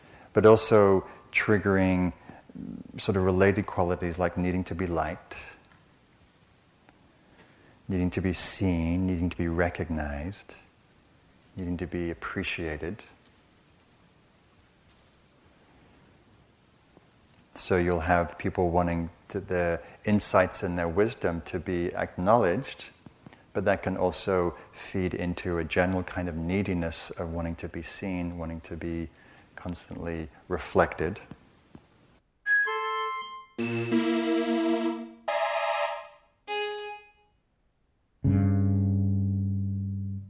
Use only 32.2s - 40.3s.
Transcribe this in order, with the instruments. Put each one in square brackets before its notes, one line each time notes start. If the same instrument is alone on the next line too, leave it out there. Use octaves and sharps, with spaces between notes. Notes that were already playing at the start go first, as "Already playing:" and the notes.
[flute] G#6
[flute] A4 [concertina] C6
[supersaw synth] A#2 E7
A#3 E4
D5 E5 G#5 A#5 C6 D#6
[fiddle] G#4
[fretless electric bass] G2 C#3